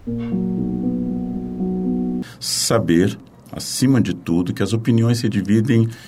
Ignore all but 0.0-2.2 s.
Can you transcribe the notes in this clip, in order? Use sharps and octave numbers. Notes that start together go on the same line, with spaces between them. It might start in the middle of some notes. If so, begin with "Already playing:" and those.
A#2
F#3
B1
B3
F#3
F#3
F#3
B3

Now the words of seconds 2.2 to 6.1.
saber acima de tudo, que as opiniões se dividem